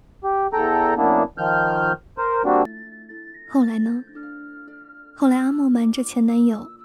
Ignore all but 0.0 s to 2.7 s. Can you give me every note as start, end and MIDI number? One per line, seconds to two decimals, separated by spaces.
0.24 0.47 67
0.53 0.94 40
0.53 0.94 69
0.53 0.94 79
0.53 0.94 82
0.97 1.23 42
0.97 1.23 58
0.97 1.23 59
0.97 1.23 62
0.97 1.23 64
1.38 1.92 51
1.38 1.92 53
1.38 1.92 89
1.38 1.92 91
2.18 2.42 70
2.18 2.42 72
2.45 2.62 55
2.45 2.62 58
2.45 2.62 60
2.45 2.62 62
2.45 2.62 66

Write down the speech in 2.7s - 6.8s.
后来呢？后来阿莫瞒着前男友，